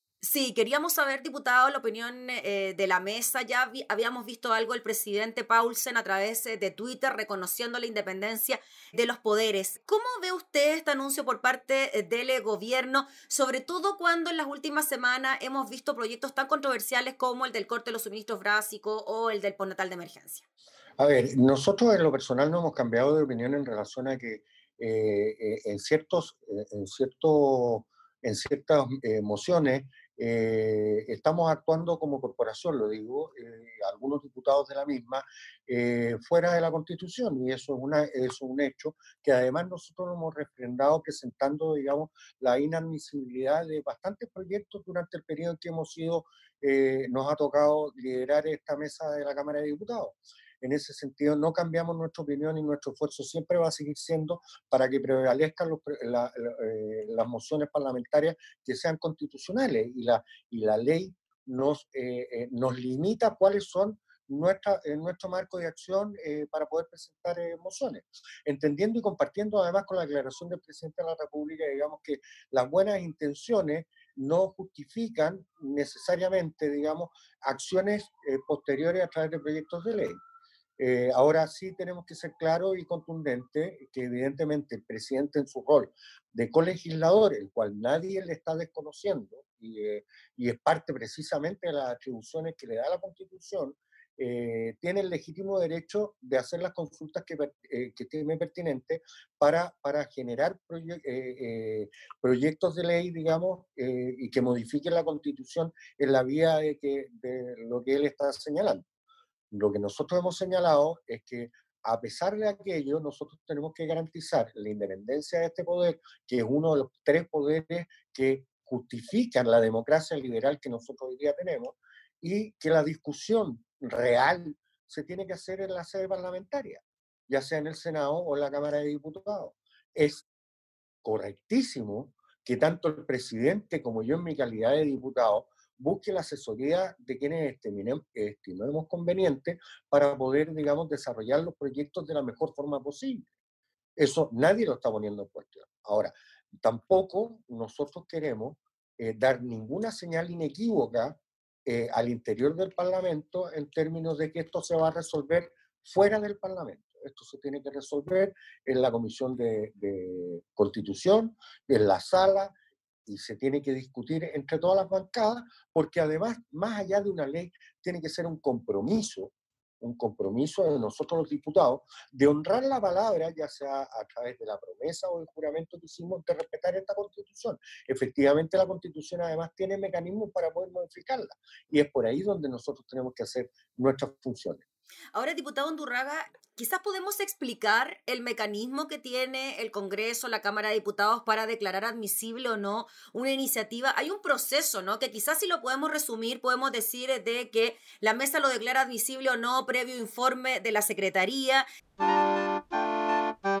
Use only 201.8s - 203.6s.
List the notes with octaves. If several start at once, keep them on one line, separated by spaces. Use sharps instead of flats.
G3 D4 F4 A5
A#5
A5
A5
A3 D4 F4 G5
A5
G3 G5